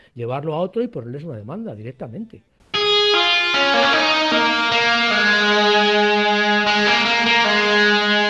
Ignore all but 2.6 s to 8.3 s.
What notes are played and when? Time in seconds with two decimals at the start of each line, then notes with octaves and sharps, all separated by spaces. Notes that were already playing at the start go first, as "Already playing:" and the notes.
2.75 G#4
3.15 F4
3.54 C#4
3.74 A#3
3.83 C#4
3.93 D#4
4.32 A#3
4.72 A#3
5.11 G#3
6.66 G#3
6.87 A#3
7.06 A#3
7.26 A#3
7.45 G#3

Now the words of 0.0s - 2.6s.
llevarlo a otro y ponerles una demanda directamente.